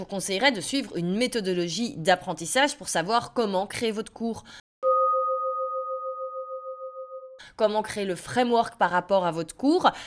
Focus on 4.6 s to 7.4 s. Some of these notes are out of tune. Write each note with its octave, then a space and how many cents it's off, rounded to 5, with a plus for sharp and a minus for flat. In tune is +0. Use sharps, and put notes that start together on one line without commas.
C5 +0 D#6 +0